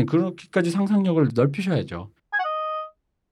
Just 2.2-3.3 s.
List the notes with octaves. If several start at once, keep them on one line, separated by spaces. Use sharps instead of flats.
G#5
F#5
D#5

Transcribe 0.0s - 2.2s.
그렇게까지 상상력을 넓히셔야죠.